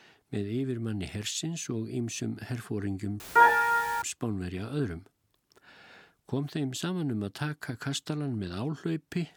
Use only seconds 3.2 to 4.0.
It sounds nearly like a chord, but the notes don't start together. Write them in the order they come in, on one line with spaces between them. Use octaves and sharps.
A#4 G#5 A5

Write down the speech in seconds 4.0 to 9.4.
spánverja öðrum. Kom þeim saman um að taka kastalan með áhlaupi